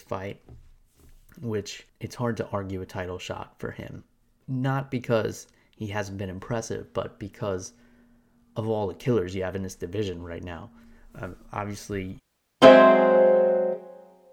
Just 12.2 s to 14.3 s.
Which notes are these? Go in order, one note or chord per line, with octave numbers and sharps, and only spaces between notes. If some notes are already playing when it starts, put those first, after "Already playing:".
F#3 G#3 C4 G#4 C5 E5